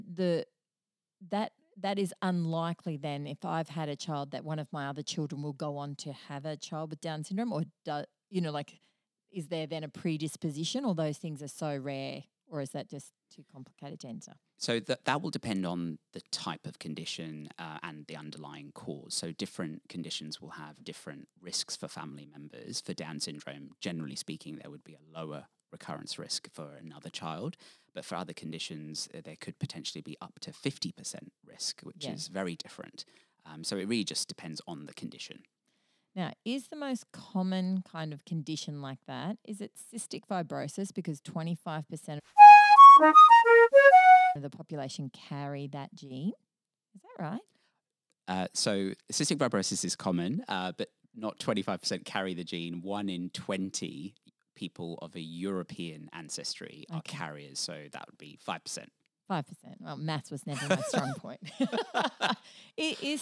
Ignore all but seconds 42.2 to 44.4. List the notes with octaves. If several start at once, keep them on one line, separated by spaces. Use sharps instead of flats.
G#5
C#6
D#4
D#6
A#5
A#4
C#5
F#5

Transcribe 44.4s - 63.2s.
of the population carry that gene? Is that right? Uh, so cystic fibrosis is common, uh, but not 25% carry the gene. One in 20 people of a European ancestry are carriers. So that would be 5%. 5%. Well, maths was never my strong point. Is